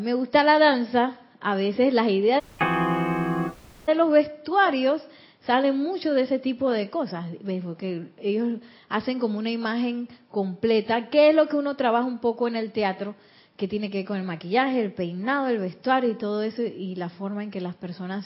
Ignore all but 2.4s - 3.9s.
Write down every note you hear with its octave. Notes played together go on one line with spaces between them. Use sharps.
E3 F3 C4 F#4 G#4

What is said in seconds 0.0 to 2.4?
me gusta la danza, a veces las ideas